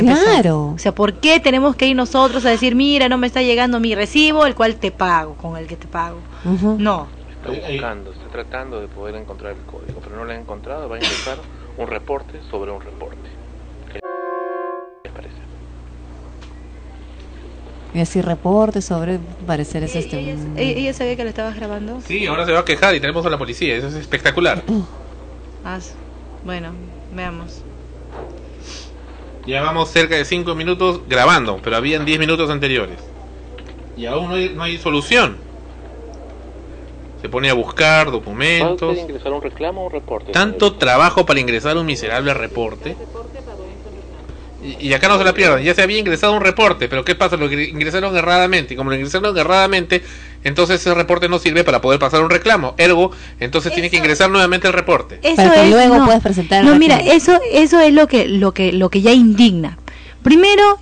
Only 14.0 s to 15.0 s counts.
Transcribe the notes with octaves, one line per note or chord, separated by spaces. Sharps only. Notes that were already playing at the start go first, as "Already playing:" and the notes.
F4 F#4 C5 C#5 F5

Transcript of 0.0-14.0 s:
empezar? Claro. O sea, ¿por qué tenemos que ir nosotros a decir, mira, no me está llegando mi recibo, el cual te pago, con el que te pago? No. Está buscando, está tratando de poder encontrar el código, pero no lo ha encontrado. Va a ingresar un reporte sobre un reporte. ¿Qué